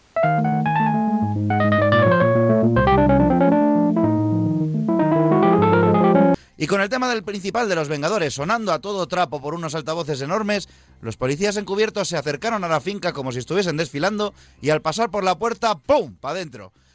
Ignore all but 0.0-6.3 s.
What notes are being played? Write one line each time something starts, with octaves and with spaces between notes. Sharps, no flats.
E5
D#3 F5
A3
F#5
D#3
D#3 G#5
A3 A5
G#5
A3
G#3
G#2
G#2
G#3 F#5
D#5
G#2
D#5
G#2 D5
A#2 D5
F3 C#5
C5
A#2 C#5
A#2
A3
A#2
C2 C5
G4
C2
D4
C2 C#4
F3 D4
C4
F3
C#4
A3 D4
A3
F3
A3
E4
A2 D#4
A2
F3
D#3
D#3
A3
F#3 E4
D#3 D#4
D#3 E4
G#3 F#4
F3 G4
G#4
G#2 A4
F3 A#4
A4
G#3
G#4
F3 G4
G3 C#4